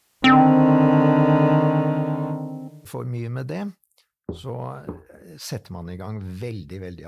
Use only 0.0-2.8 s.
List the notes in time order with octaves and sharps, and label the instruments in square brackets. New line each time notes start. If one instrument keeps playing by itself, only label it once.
[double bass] D3 D#3 [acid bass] C4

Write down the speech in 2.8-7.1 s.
for mye med det, så setter man i gang veldig, veldig